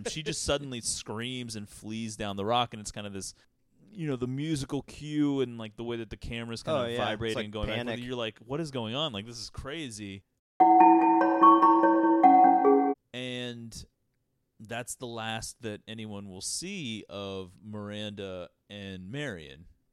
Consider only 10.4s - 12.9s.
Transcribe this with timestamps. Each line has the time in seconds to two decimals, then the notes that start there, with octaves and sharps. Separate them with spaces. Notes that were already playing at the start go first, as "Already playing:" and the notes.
10.60 E4 F#5
10.80 E4 A5
11.01 E4 A5
11.21 C#5 B5
11.41 E4 C#6
11.62 E4 B5
11.83 E4 C#5
12.03 E4
12.23 C#4 F#5
12.44 C#4
12.65 G#4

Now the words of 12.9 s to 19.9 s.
and that's the last that anyone will see of Miranda and Marion.